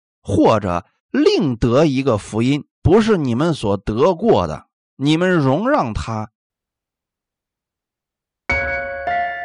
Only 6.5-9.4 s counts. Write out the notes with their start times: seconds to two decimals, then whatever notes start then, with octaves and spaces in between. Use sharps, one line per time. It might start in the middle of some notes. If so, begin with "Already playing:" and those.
8.50 C#5 F5 F#6 C#7
9.07 F5 A6 B6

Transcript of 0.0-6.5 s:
或者另得一个福音，不是你们所得过的，你们容让他